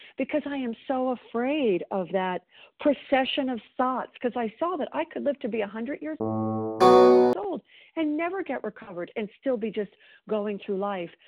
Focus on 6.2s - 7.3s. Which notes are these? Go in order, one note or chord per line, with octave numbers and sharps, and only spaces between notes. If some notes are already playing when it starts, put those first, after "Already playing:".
Already playing: A2
B2 F#3 B3 F#4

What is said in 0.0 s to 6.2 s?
because I am so afraid of that procession of thoughts because I saw that I could live to be a 100 years